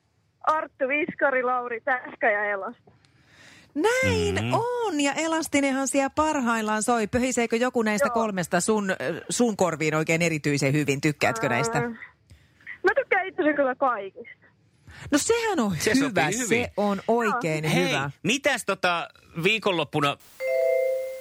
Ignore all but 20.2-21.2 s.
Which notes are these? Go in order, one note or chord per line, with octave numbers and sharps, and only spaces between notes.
C5
E5
B4
C5